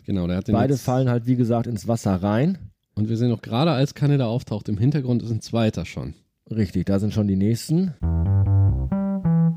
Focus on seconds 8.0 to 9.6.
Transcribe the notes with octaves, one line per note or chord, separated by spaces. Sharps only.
E2
G2
G2
C2
G3
E3